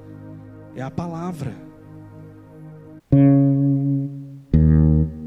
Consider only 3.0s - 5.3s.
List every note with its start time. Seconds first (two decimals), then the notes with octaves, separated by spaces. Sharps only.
3.12 C#3
4.54 D#2